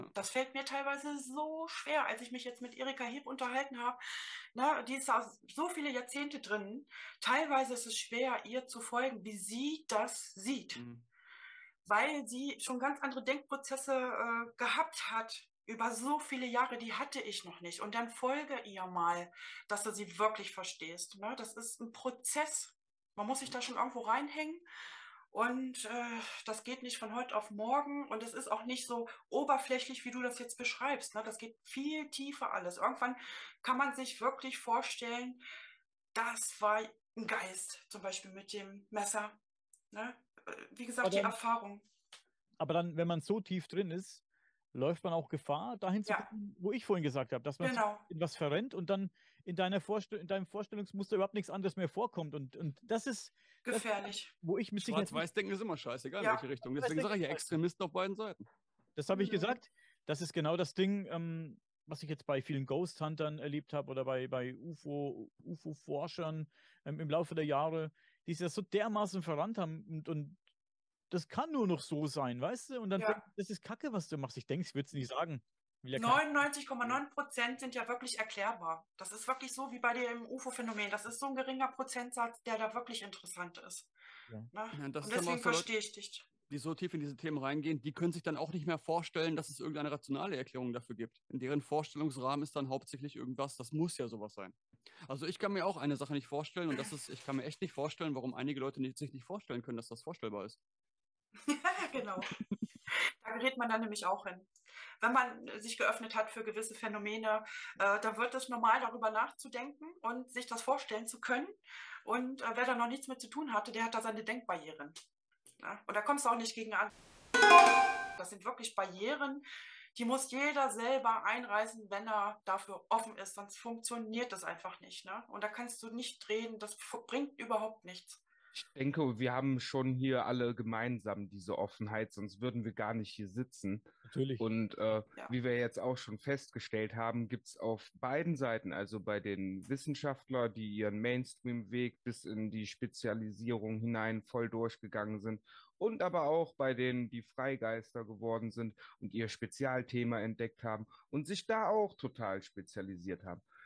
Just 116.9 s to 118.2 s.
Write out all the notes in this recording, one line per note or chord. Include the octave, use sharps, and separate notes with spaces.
B4
G#4
F4
G4
G5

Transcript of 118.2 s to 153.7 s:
Das sind wirklich Barrieren, Die muss jeder selber einreißen, wenn er dafür offen ist, sonst funktioniert das einfach nicht. Ne? Und da kannst du nicht reden, das bringt überhaupt nichts. Ich denke, wir haben schon hier alle gemeinsam diese Offenheit, sonst würden wir gar nicht hier sitzen. Natürlich. Und äh, ja. wie wir jetzt auch schon festgestellt haben, gibt es auf beiden Seiten, also bei den Wissenschaftlern, die ihren Mainstream-Weg bis in die Spezialisierung hinein voll durchgegangen sind, und aber auch bei denen, die Freigeister geworden sind und ihr Spezialthema entdeckt haben und sich da auch total spezialisiert haben.